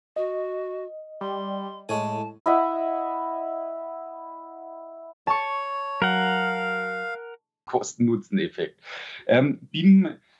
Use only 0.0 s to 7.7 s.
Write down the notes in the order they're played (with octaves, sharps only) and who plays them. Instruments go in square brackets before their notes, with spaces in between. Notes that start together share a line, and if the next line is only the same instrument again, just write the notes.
[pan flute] F#4 [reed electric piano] D#5
[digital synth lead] G3 [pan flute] C6
[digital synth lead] A2 [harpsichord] G#3 C#5 G#5 [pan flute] A5
[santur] E4 D#5 E5 F#5
[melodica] C#5 [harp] A5 C#6
[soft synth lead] F#3 [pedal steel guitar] A#4 F#5 [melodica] F5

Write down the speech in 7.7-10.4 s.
Kosten-Nutzen-Effekt? Ähm, BIM,